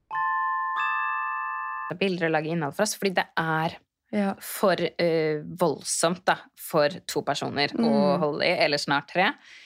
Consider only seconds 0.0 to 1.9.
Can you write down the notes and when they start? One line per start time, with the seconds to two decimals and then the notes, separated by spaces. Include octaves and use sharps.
0.11 A5 C6 A6
0.76 D6 D#6 G#6 A6 E7